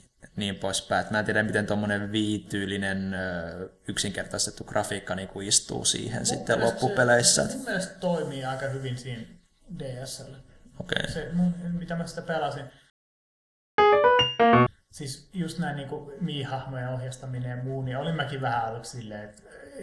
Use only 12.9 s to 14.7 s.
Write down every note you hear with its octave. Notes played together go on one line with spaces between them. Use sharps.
G#4
D5
B4
F7
A#3
B2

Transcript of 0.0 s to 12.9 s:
niin poispäin. Et mä en tiedä, miten tuommoinen viityylinen yksinkertaistettu grafiikka niin kuin istuu siihen sitten mielestä loppupeleissä. Se, mun mielestä toimii aika hyvin siinä DSL. Okei. Se, mun, mitä mä sitä pelasin,